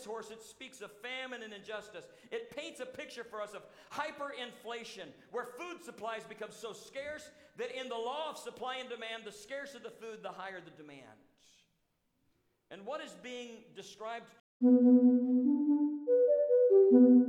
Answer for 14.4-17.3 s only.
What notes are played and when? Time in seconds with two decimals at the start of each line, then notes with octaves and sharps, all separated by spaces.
14.61 B3
14.82 B3
15.02 B3
15.23 B3
15.44 D4
15.66 D4
16.07 B4
16.28 D5
16.49 B4
16.70 G4
16.91 B3
17.06 B3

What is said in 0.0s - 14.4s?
horse, it speaks of famine and injustice. It paints a picture for us of hyperinflation, where food supplies become so scarce that in the law of supply and demand, the scarcer the food, the higher the demand. And what is being described